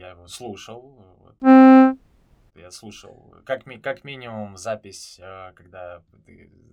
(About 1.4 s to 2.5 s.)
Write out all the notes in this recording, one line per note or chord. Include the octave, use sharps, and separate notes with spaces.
C4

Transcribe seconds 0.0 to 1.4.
Я его слушал.